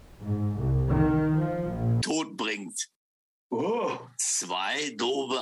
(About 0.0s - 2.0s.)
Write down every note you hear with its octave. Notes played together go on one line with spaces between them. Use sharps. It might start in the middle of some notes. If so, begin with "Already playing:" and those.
G#2
C2
D#3
F3
A#1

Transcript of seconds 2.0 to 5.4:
Tod bringt. Oh. Zwei Dove,